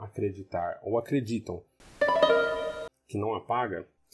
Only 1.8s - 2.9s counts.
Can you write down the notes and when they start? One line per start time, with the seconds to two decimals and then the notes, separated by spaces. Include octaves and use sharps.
2.01 D5
2.08 B5
2.15 E5
2.22 D#5
2.30 A#4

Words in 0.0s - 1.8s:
acreditar ou acreditam